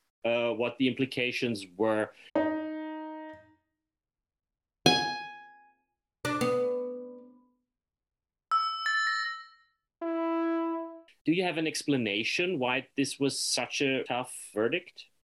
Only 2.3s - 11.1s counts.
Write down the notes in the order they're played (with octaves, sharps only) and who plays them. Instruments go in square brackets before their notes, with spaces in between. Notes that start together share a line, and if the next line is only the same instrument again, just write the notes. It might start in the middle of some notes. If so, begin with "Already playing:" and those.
[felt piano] D#4
[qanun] G#5
[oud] D4
B3
[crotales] E6
A6
A#6
[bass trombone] E4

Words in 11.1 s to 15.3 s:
Do you have an explanation why this was such a tough verdict?